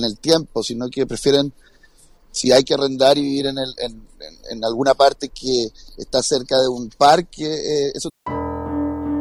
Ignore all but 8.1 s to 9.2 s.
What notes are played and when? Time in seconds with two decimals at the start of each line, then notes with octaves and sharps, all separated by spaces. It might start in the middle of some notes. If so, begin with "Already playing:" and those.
8.26 E1 B5
8.66 D3
9.05 D3